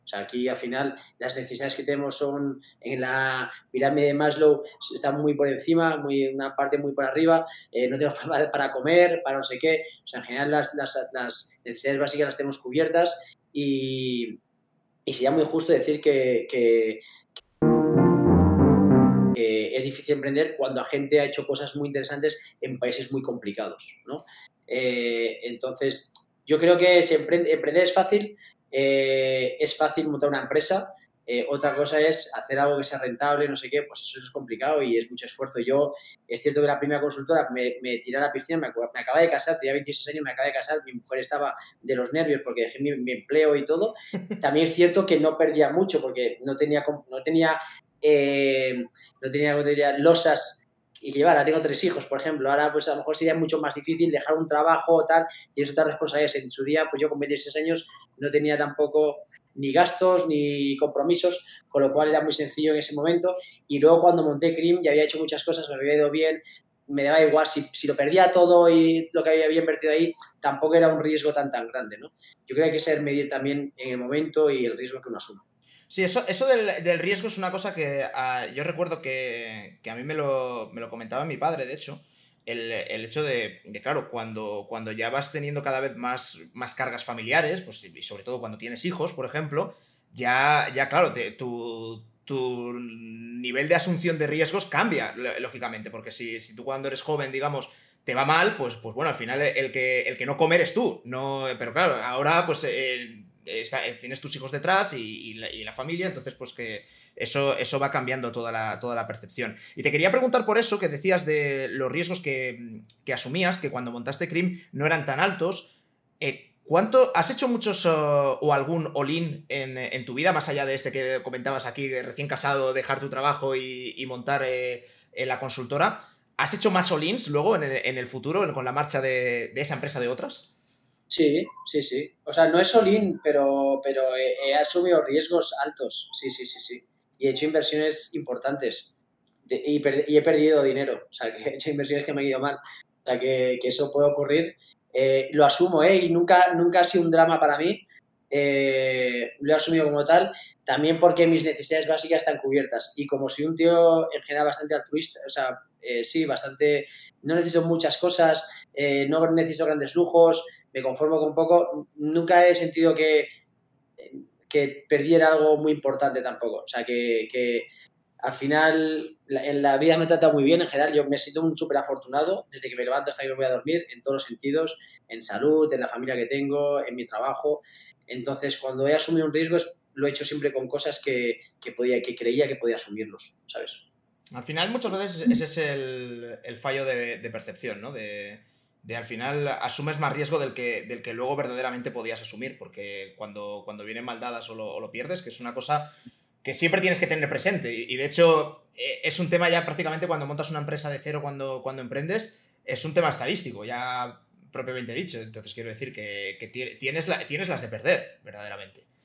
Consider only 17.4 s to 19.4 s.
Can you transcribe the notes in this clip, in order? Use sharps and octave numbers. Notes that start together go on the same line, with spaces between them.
D#3 A#3 F4
C3 F3 A#3 D4 F4
F2 D#3 G3
G2 D3 G3 C4
C3 G3 A#3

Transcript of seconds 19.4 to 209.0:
es difícil emprender cuando la gente ha hecho cosas muy interesantes en países muy complicados, ¿no? Eh, entonces, yo creo que emprender es fácil, eh, es fácil montar una empresa. Eh, otra cosa es hacer algo que sea rentable, no sé qué, pues eso es complicado y es mucho esfuerzo. Yo, es cierto que la primera consultora me, me tiré a la piscina, me, me acaba de casar, tenía 26 años, me acaba de casar, mi mujer estaba de los nervios porque dejé mi, empleo y todo. También es cierto que no perdía mucho porque no tenía, no tenía, eh, no tenía, losas y llevar, ahora tengo tres hijos, por ejemplo, ahora pues a lo mejor sería mucho más difícil dejar un trabajo o tal, tienes otras responsabilidades. En su día, pues yo con 26 años no tenía tampoco ni gastos ni compromisos, con lo cual era muy sencillo en ese momento. Y luego cuando monté CRIM ya había hecho muchas cosas, me había ido bien, me daba igual, si, si, lo perdía todo y lo que había invertido ahí, tampoco era un riesgo tan tan grande, ¿no? Yo creo que hay que saber medir también en el momento y el riesgo que uno asume. Sí, eso, eso del, riesgo es una cosa que ah, yo recuerdo que, a mí me lo, me lo, comentaba mi padre, de hecho. El, hecho de, claro, cuando, cuando ya vas teniendo cada vez más, más cargas familiares, pues, y sobre todo cuando tienes hijos, por ejemplo, ya, ya claro, tu, tu nivel de asunción de riesgos cambia, lógicamente, porque si, si, tú cuando eres joven, digamos, te va mal, pues, pues bueno, al final el que, el que no comer es tú, no, pero claro, ahora pues eh, eh, tienes tus hijos detrás y, la, familia, entonces pues que eso, eso va cambiando toda la, toda la percepción. Y te quería preguntar por eso que decías de los riesgos que, asumías, que cuando montaste Crim no eran tan altos. Eh, ¿Cuánto has hecho muchos o algún all-in en, tu vida, más allá de este que comentabas aquí, recién casado, dejar tu trabajo y, montar eh, la consultora? ¿Has hecho más all-ins luego en el, futuro con la marcha de esa empresa de otras? Sí, sí, sí. O sea, no es all pero, pero he, asumido riesgos altos. Sí, sí, sí, sí. Y he hecho inversiones importantes. y, he perdido dinero. O sea, que he hecho inversiones que me han ido mal. O sea, que, eso puede ocurrir. Eh, lo asumo, ¿eh? Y nunca, nunca ha sido un drama para mí. Eh, lo he asumido como tal. También porque mis necesidades básicas están cubiertas. Y como soy un tío en general bastante altruista, o sea, eh, sí, bastante. No necesito muchas cosas, no necesito grandes lujos me conformo con poco. Nunca he sentido que, que perdiera algo muy importante tampoco. O sea, que, al final en la vida me he tratado muy bien en general. Yo me siento un súper afortunado desde que me levanto hasta que me voy a dormir, en todos los sentidos, en salud, en la familia que tengo, en mi trabajo. Entonces, cuando he asumido un riesgo, lo he hecho siempre con cosas que, podía, que creía que podía asumirlos, ¿sabes? Al final, muchas veces ese es el, fallo de, de percepción, ¿no? De, de al final asumes más riesgo del que, del que luego verdaderamente podías asumir, porque cuando, cuando vienen mal dadas o lo, pierdes, que es una cosa que siempre tienes que tener presente. Y, de hecho, eh, es un tema ya prácticamente cuando montas una empresa de cero, cuando, cuando emprendes, es un tema estadístico, ya propiamente dicho. Entonces quiero decir que, tienes, tienes las de perder, verdaderamente.